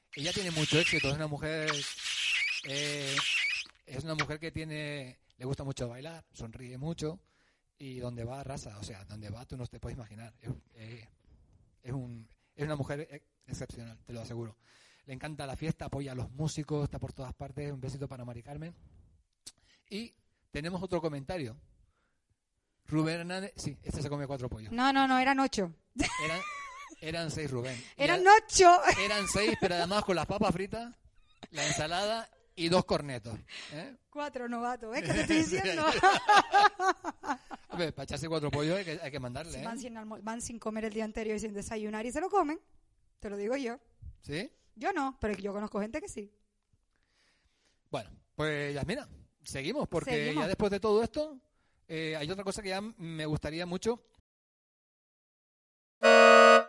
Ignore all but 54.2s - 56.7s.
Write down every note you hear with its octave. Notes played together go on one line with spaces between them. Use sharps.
A#3 C#5 D#5 E5 D#6 F#6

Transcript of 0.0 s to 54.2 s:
ella tiene mucho éxito, es una mujer, eh, es una mujer que tiene, le gusta mucho bailar, sonríe mucho y donde va arrasa, o sea, donde va tú no te puedes imaginar. Es, eh, es un, es una mujer eh, excepcional, te lo aseguro. Le encanta la fiesta, apoya a los músicos, está por todas partes. Un besito para Mari Carmen. Y tenemos otro comentario. Rubén Hernández, sí, este se come cuatro pollos. No, no, no, eran ocho. Eran, eran seis, Rubén. Eran a- ocho. Eran seis, pero además con las papas fritas, la ensalada y dos cornetos. ¿eh? Cuatro novatos, ¿ves? Que te estoy diciendo. Hombre, para echarse cuatro pollos hay que, hay que mandarle. ¿eh? van, sin van sin comer el día anterior y sin desayunar y se lo comen. Te lo digo yo. ¿Sí? Yo no, pero yo conozco gente que sí. Bueno, pues Yasmina, seguimos, porque Seguimos. ya después de todo esto, eh, hay otra cosa que ya me gustaría mucho,